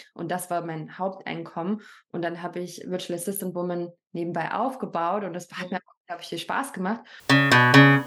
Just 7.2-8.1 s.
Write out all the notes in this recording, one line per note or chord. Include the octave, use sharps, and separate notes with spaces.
C#3
B2
C#3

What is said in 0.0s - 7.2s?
und das war mein Haupteinkommen und dann habe ich Virtual Assistant Woman nebenbei aufgebaut und das hat mir, glaube ich, viel Spaß gemacht